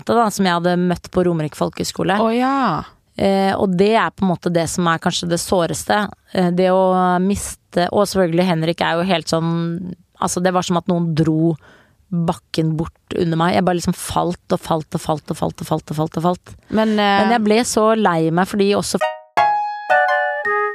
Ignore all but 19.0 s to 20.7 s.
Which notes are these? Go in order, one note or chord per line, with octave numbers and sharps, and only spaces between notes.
D#5 F#5 A#5
E5 F5 G#5 C#6
D5 D#5 F#5 A5 F#6
D5 C6
G#4 A#6